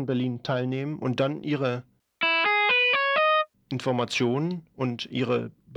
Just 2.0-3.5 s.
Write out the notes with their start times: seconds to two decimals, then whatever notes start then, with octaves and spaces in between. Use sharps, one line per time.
2.23 E4
2.46 G#4
2.69 B4
2.93 C#5
3.16 D#5